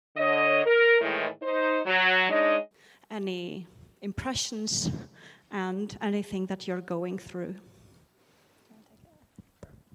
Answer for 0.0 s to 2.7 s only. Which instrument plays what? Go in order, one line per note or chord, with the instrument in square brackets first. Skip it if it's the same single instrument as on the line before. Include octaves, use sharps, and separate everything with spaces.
[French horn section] D3 C#5 D#5
A#4
A2 D#3 E3 G#3
D#4 C5
F#3
G#3 D4 D#4 C#5 D#5